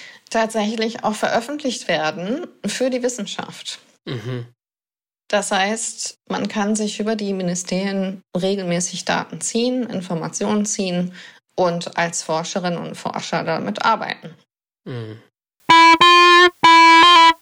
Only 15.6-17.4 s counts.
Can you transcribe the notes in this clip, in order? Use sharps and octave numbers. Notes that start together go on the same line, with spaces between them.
E4
F4
E4
F4
E4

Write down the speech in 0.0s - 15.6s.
tatsächlich auch veröffentlicht werden für die Wissenschaft. Mhm. Das heißt, man kann sich über die Ministerien regelmäßig Daten ziehen, Informationen ziehen und als Forscherin und Forscher damit arbeiten. Mhm.